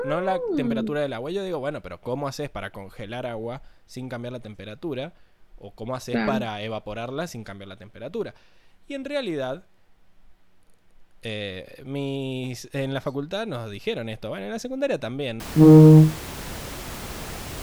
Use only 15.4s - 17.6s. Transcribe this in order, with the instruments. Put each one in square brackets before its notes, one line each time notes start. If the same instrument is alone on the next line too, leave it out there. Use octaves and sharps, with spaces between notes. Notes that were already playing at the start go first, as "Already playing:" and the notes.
[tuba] D#3